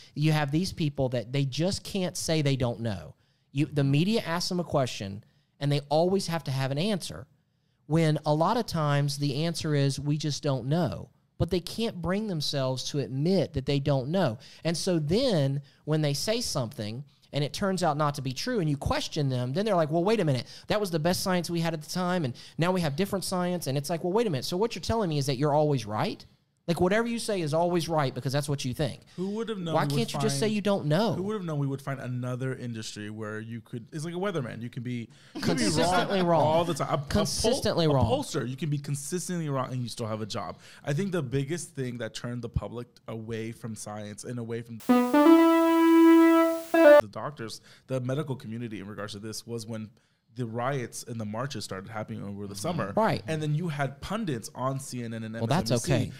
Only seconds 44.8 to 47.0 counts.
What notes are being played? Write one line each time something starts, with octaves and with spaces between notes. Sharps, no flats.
B3
D4
E4
E4
E4
D4